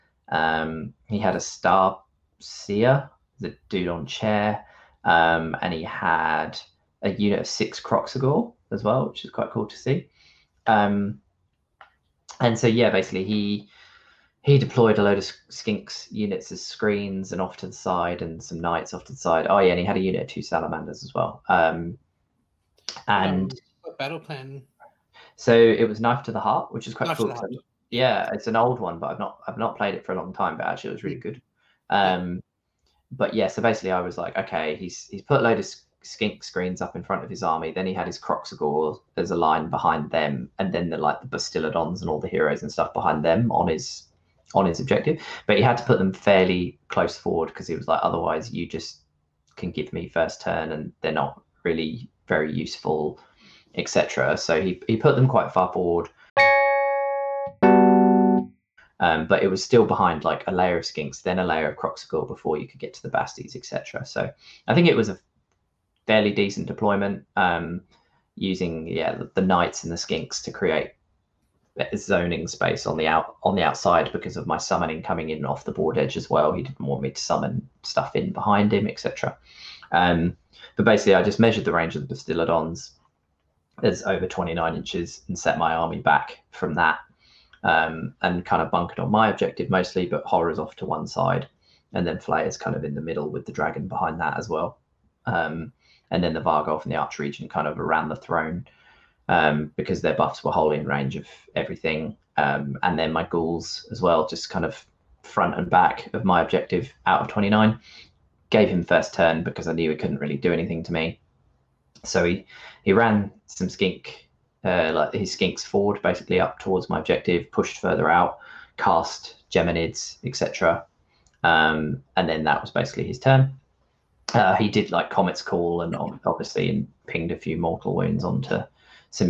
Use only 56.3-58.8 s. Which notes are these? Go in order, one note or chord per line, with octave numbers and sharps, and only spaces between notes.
C#5 G#5 A#6 C#7
G3 B3 F#4 F#5 A5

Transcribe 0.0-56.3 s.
Um, he had a Star Seer, the dude on chair. Um, and he had a unit of six Kroxigor as well, which is quite cool to see. Um, and so yeah, basically he he deployed a load of skinks units as screens and off to the side and some knights off to the side. Oh yeah, and he had a unit of two salamanders as well. Um, and Um, what battle plan? so it was knife to the heart, which is quite Knife cool. Yeah, it's an old one, but I've not I've not played it for a long time, but actually it was really good. Um, but yeah, so basically I was like, okay, he's he's put a load of skink screens up in front of his army. Then he had his Kroxigor as a line behind them, and then the like the Bastiladons and all the heroes and stuff behind them on his on his objective. But he had to put them fairly close forward because he was like, otherwise you just can give me first turn and they're not really very useful, etc. So he he put them quite far forward.